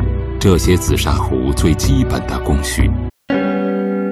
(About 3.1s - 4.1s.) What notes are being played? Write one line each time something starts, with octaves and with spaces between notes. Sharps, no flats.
G3 B3 C#4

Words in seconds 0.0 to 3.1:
这些紫砂壶最基本的工序，